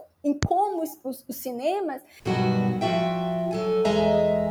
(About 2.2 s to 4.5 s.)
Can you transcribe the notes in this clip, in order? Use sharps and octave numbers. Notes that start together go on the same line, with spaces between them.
G2 B2 D#3 F#3 F#4
F3 F4 F#4 E5 G5
F#3 A4 G#5
E2 G#3 D#5 E5 G#5 A#5